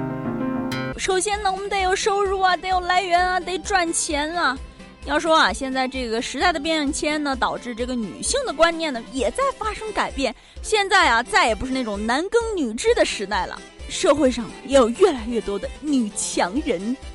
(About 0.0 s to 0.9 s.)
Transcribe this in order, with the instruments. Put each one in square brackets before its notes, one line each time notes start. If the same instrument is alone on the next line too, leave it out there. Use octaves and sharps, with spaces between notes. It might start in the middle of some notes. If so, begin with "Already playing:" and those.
Already playing: [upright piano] C3 [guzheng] D#3
[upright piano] C4
A#1
C4
A#1
[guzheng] C3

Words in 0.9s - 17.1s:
首先呢，我们得有收入啊，得有来源啊，得赚钱啊。要说啊，现在这个时代的变迁呢，导致这个女性的观念呢也在发生改变。现在啊，再也不是那种男耕女织的时代了，社会上也有越来越多的女强人。